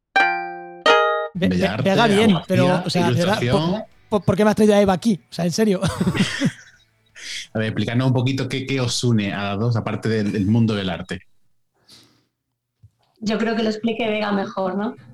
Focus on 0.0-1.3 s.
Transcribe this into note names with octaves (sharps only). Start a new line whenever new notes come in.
F3 G5
G#4 A#4 D#5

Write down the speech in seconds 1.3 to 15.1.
Vega bien, pero, o sea, ¿por, qué me has traído a Eva aquí? O sea, en serio. a ver, explícanos un poquito qué, qué os une a las dos, aparte del mundo del arte. Yo creo que lo explique Vega mejor, ¿no?